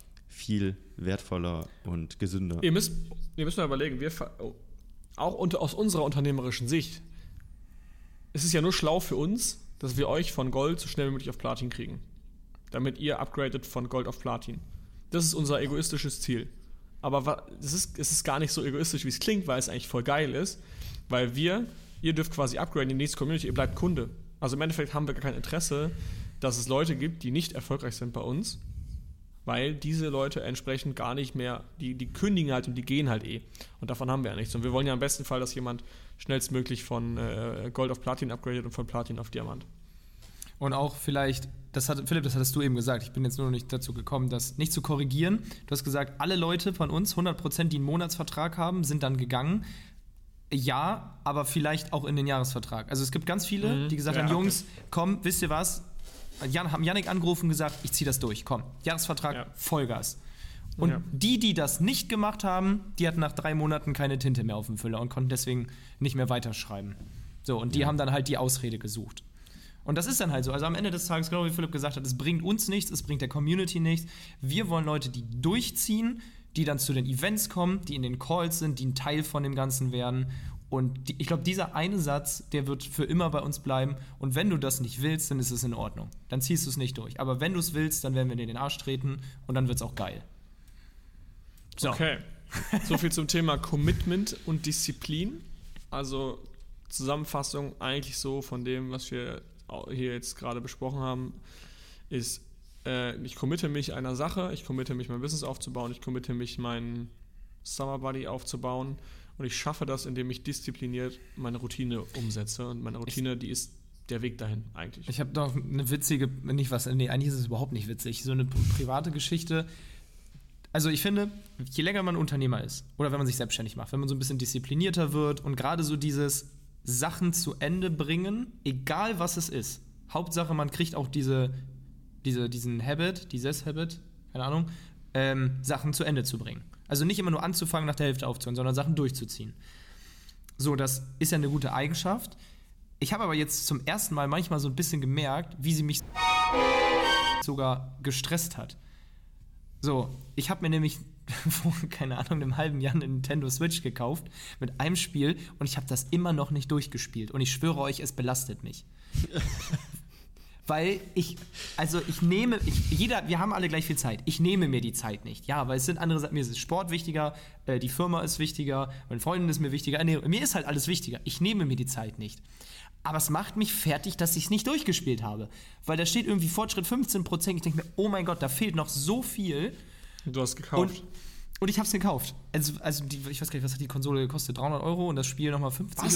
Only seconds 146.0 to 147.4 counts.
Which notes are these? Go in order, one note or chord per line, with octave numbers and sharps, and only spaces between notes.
F#5 A#5 C#6 D#6
C4 E4 G#4 B4 D5
A#5 C#6 G6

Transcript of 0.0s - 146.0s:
viel wertvoller und gesünder. Ihr müsst, ihr müsst mal überlegen, wir oh, auch unter, aus unserer unternehmerischen Sicht, es ist ja nur schlau für uns, dass wir euch von Gold so schnell wie möglich auf Platin kriegen. Damit ihr upgradet von Gold auf Platin. Das ist unser egoistisches Ziel. Aber es ist, es ist gar nicht so egoistisch, wie es klingt, weil es eigentlich voll geil ist. Weil wir, ihr dürft quasi upgraden in die nächste Community, ihr bleibt Kunde. Also im Endeffekt haben wir gar kein Interesse, dass es Leute gibt, die nicht erfolgreich sind bei uns, weil diese Leute entsprechend gar nicht mehr, die, die kündigen halt und die gehen halt eh. Und davon haben wir ja nichts. Und wir wollen ja im besten Fall, dass jemand schnellstmöglich von äh, Gold auf Platin upgradet und von Platin auf Diamant. Und auch vielleicht, das hat, Philipp, das hattest du eben gesagt, ich bin jetzt nur noch nicht dazu gekommen, das nicht zu korrigieren. Du hast gesagt, alle Leute von uns, 100%, die einen Monatsvertrag haben, sind dann gegangen. Ja, aber vielleicht auch in den Jahresvertrag. Also es gibt ganz viele, Mhm. die gesagt Ja, haben, okay. Jungs, komm, wisst ihr was? Jan, haben Yannick angerufen und gesagt, ich ziehe das durch, komm. Jahresvertrag, Ja. Vollgas. Und Ja. die, die das nicht gemacht haben, die hatten nach drei Monaten keine Tinte mehr auf dem Füller und konnten deswegen nicht mehr weiterschreiben. So, und die haben dann halt die Ausrede gesucht. Und das ist dann halt so. Also am Ende des Tages, genau wie Philipp gesagt hat, es bringt uns nichts, es bringt der Community nichts. Wir wollen Leute, die durchziehen, die dann zu den Events kommen, die in den Calls sind, die ein Teil von dem Ganzen werden. Und die, ich glaube, dieser eine Satz, der wird für immer bei uns bleiben. Und wenn du das nicht willst, dann ist es in Ordnung. Dann ziehst du es nicht durch. Aber wenn du es willst, dann werden wir dir in den Arsch treten und dann wird es auch geil. So. Okay. So viel zum Thema Commitment und Disziplin. Also Zusammenfassung eigentlich so von dem, was wir hier jetzt gerade besprochen haben, ist, äh, ich committe mich einer Sache, ich committe mich mein Business aufzubauen, ich committe mich meinen Summer Buddy aufzubauen und ich schaffe das, indem ich diszipliniert meine Routine umsetze und meine Routine, die ist der Weg dahin eigentlich. Ich habe noch eine witzige, nicht was, nee, eigentlich ist es überhaupt nicht witzig, so eine pri- private Geschichte. Also ich finde, je länger man Unternehmer ist oder wenn man sich selbstständig macht, wenn man so ein bisschen disziplinierter wird und gerade so dieses Sachen zu Ende bringen, egal was es ist. Hauptsache, man kriegt auch diese, diese, diesen Habit, dieses Habit, keine Ahnung, ähm, Sachen zu Ende zu bringen. Also nicht immer nur anzufangen, nach der Hälfte aufzuhören, sondern Sachen durchzuziehen. So, das ist ja eine gute Eigenschaft. Ich habe aber jetzt zum ersten Mal manchmal so ein bisschen gemerkt, wie sie mich